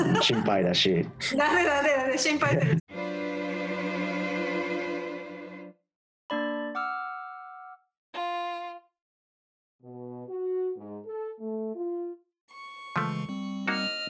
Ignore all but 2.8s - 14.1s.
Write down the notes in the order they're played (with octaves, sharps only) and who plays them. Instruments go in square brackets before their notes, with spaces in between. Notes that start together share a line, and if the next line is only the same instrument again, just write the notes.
[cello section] F#3 D4 F4 B4 C5
[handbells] A#3 D4 D5 B5
F#5 D6 E6 F6
[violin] F4
[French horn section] B2
F#4
G#2
A4
A3
F4
[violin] C#6
[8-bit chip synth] C#3 E3 G#3 [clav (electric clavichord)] F3 A3
[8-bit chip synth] G3 C4
[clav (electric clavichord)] A#3 D#4 F#4 [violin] D#5 F6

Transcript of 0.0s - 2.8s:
心配だし。ダメだね、ダメ心配する。